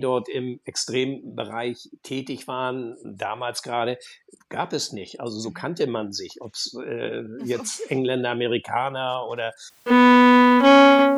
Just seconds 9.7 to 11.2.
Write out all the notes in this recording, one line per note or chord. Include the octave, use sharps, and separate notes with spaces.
B3
C#4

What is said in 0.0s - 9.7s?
dort im Extrembereich tätig waren, damals gerade, gab es nicht. Also so kannte man sich, ob es äh, jetzt Engländer, Amerikaner oder